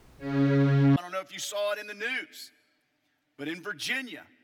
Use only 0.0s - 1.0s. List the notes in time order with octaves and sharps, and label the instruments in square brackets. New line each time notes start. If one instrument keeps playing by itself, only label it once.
[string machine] C#3 C#4